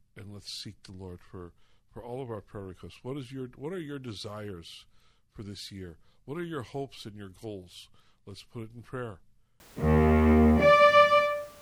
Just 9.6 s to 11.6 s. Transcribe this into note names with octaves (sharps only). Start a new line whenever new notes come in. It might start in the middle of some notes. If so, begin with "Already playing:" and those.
D#2
D5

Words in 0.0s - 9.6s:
and let's seek the Lord for, for all of our prayer requests. What is your what are your desires for this year? What are your hopes and your goals? Let's put it in prayer.